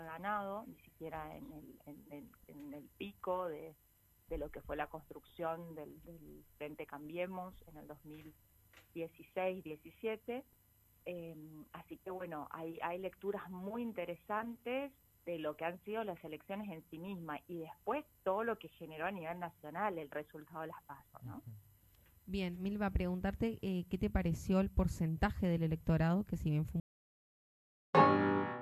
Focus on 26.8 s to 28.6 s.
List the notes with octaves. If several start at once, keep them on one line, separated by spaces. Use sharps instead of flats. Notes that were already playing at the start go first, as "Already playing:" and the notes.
A1 G2 B2 C#4 C#5 G#5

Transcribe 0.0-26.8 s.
ganado, ni siquiera en el, en, el pico de, de, lo que fue la construcción del, del Frente Cambiemos en el 2016-17. Eh, así que bueno, hay, hay lecturas muy interesantes de lo que han sido las elecciones en sí mismas y después todo lo que generó a nivel nacional el resultado de las pasos, ¿no? Bien, Milva, preguntarte eh, qué te pareció el porcentaje del electorado, que si bien fue